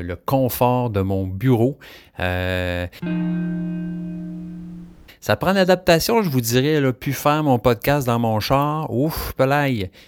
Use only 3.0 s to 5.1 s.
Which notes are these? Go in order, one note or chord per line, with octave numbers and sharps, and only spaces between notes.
F3 D#4